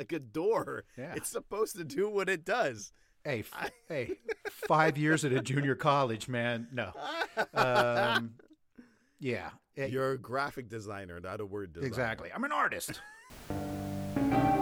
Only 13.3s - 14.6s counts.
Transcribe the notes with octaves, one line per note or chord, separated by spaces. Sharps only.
G2 D3
B1 A2 D3 C#4
D#3 D4 G4 E5 G5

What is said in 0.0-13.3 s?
like a door. Yeah. It's supposed to do what it does. Hey, f- hey, five years at a junior college, man. No, um, yeah, eh, You're a graphic designer, not a word designer. exactly. I'm an artist.